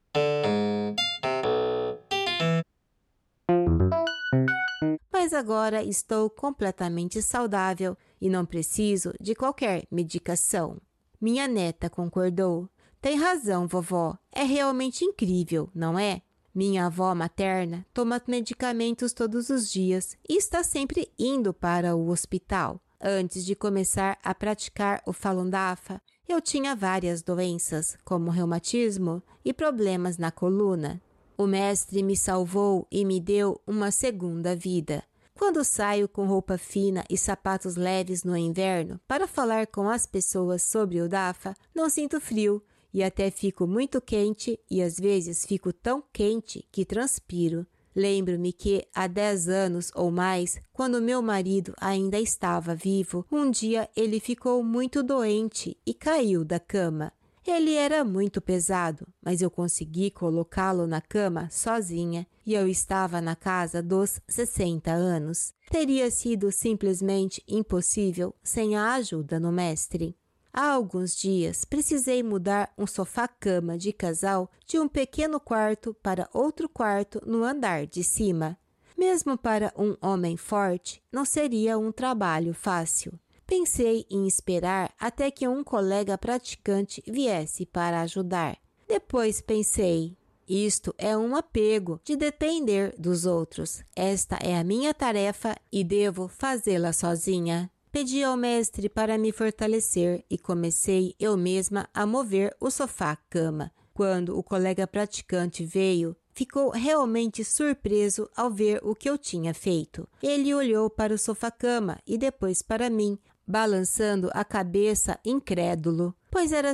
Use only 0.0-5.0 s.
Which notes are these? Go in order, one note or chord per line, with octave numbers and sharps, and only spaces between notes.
D3
G#2
F5
C3
B1
G4
F4
E3
F3
E2
F#2
E4
F#6
C3
F#5
F#6
D#3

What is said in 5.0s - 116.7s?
mas agora estou completamente saudável e não preciso de qualquer medicação. Minha neta concordou. Tem razão, vovó. É realmente incrível, não é? Minha avó materna toma medicamentos todos os dias e está sempre indo para o hospital. Antes de começar a praticar o Falun Dafa, eu tinha várias doenças, como reumatismo e problemas na coluna. O mestre me salvou e me deu uma segunda vida. Quando saio com roupa fina e sapatos leves no inverno para falar com as pessoas sobre o DAFA, não sinto frio e até fico muito quente e às vezes fico tão quente que transpiro. Lembro-me que há dez anos ou mais, quando meu marido ainda estava vivo, um dia ele ficou muito doente e caiu da cama. Ele era muito pesado, mas eu consegui colocá-lo na cama sozinha e eu estava na casa dos 60 anos. Teria sido simplesmente impossível sem a ajuda do mestre. Há alguns dias precisei mudar um sofá-cama de casal de um pequeno quarto para outro quarto no andar de cima. Mesmo para um homem forte, não seria um trabalho fácil. Pensei em esperar até que um colega praticante viesse para ajudar. Depois pensei: isto é um apego de depender dos outros. Esta é a minha tarefa e devo fazê-la sozinha. Pedi ao mestre para me fortalecer e comecei eu mesma a mover o sofá-cama. Quando o colega praticante veio, ficou realmente surpreso ao ver o que eu tinha feito. Ele olhou para o sofá-cama e depois para mim, balançando a cabeça incrédulo, pois era